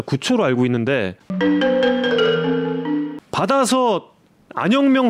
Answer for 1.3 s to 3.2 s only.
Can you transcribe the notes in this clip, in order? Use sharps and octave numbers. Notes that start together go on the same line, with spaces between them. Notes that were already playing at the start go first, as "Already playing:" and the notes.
Already playing: F#3
D4 B4
B3 C5
B3 B4
E3 B4
A#4
A4
E3 A#4
C4
C4
D4